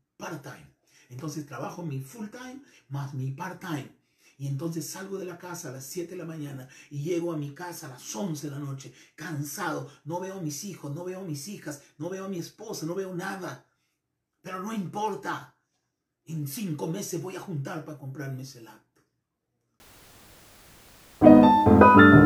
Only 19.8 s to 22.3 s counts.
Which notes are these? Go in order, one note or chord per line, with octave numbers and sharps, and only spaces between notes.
G#1 G#2 B3 D#4 D#5
A5
F2 G#2 A3
B4 D#6
G2 A3 D4 E6 F6 A6
D#1 G#2 D3 D#3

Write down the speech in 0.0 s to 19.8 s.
part-time. Entonces trabajo mi full-time más mi part-time. Y entonces salgo de la casa a las 7 de la mañana y llego a mi casa a las 11 de la noche, cansado. No veo a mis hijos, no veo a mis hijas, no veo a mi esposa, no veo nada. Pero no importa. En cinco meses voy a juntar para comprarme ese laptop.